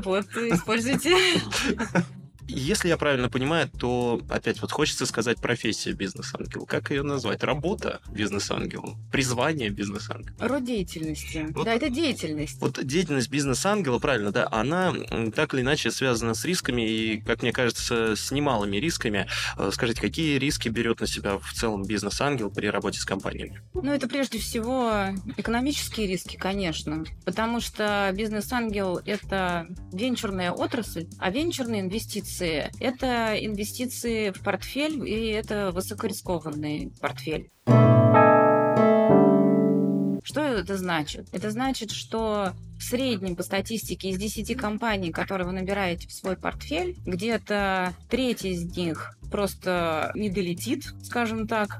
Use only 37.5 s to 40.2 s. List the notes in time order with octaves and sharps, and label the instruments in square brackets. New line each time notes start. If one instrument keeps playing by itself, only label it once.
[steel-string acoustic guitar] B2 D3 A3
[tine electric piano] A2
A4 D#5 G#5
[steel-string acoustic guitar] A3
[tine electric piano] D3 G3 C#4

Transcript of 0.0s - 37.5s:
вот, используйте. Если я правильно понимаю, то опять вот хочется сказать профессия бизнес-ангел. Как ее назвать? Работа бизнес-ангела? Призвание бизнес-ангела? Род деятельности. Вот- Да, это деятельность. Вот деятельность бизнес-ангела, правильно, да, она так или иначе связана с рисками и, как мне кажется, с немалыми рисками. Э, Скажите, какие риски берет на себя в целом бизнес-ангел при работе с компаниями? Ну, это прежде всего экономические риски, конечно, потому что бизнес-ангел– это венчурная отрасль, а венчурные инвестиции– это инвестиции в портфель, и это высокорискованный портфель.